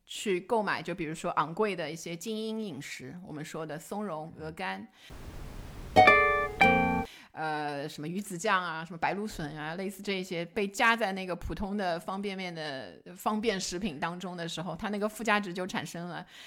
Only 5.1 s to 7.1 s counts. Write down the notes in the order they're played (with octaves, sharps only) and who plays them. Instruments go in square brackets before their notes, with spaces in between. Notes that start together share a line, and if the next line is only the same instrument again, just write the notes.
[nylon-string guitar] D#5 F#5
[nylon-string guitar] G#4 [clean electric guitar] D5
[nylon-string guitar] F2 A#3 [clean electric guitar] G5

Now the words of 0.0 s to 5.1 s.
去购买，就比如说昂贵的一些精英饮食，我们说的松茸、鹅肝，